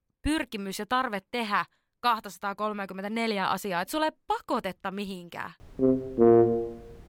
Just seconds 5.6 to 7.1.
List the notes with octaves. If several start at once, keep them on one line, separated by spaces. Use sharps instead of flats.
C3
A#2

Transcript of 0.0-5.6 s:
pyrkimys ja tarve tehdä 234 asiaa, että sulla ei pakotetta mihinkään.